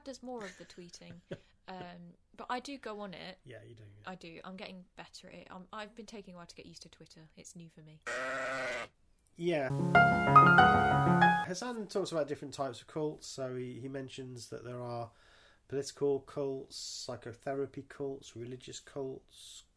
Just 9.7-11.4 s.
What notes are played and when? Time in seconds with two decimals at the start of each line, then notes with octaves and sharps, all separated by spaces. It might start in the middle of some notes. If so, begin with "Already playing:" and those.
Already playing: C#3
9.79 F3
9.94 C#2 F5 F6
10.11 C#2
10.27 C#3
10.36 D#6
10.42 F3 F6
10.58 C#2 F#5 F#6
10.74 C#2
10.91 C#3
11.06 F3
11.21 G#5 G#6